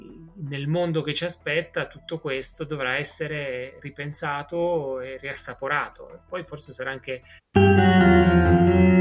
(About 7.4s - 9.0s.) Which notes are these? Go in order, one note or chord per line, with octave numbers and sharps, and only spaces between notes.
G2 G4
F#3 F#4
E2 F4
F3
F2
F#3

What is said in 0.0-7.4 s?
nel mondo che ci aspetta tutto questo dovrà essere ripensato e riassaporato, poi forse sarà anche,